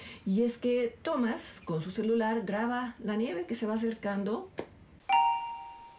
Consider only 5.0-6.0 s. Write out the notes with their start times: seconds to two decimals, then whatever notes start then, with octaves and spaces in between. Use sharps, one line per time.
5.09 G5 A#5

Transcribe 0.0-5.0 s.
Y es que Thomas, con su celular, graba la nieve que se va acercando,